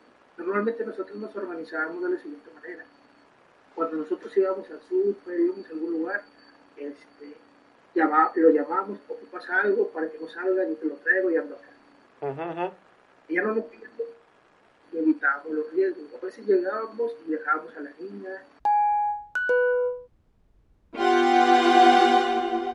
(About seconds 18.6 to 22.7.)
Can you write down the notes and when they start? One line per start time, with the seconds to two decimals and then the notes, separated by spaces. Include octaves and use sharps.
18.65 G#5
19.35 F#6
19.49 B4
20.97 B3 F4 G4 F#5